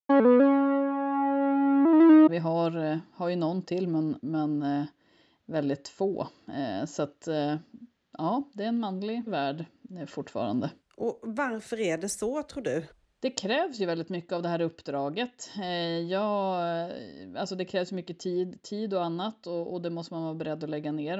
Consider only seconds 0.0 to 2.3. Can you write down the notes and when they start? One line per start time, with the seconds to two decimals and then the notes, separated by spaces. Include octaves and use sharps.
0.09 C#4
0.20 A3
0.25 B3
0.40 C#4
1.85 E4
1.93 D#4
2.00 E4
2.09 D#4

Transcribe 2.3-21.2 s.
Vi har, eh, har ju någon till men, men eh, väldigt få. Så att ja, det är en manlig värld fortfarande. Och varför är det så tror du? Det krävs ju väldigt mycket av det här uppdraget. Eh, ja, alltså det krävs mycket tid, tid och annat och, och, det måste man vara beredd att lägga ner.